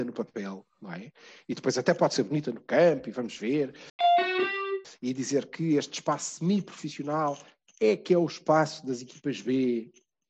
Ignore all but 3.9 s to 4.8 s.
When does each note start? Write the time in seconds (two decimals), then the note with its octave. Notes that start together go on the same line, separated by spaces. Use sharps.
4.01 F5
4.18 F#4
4.40 G4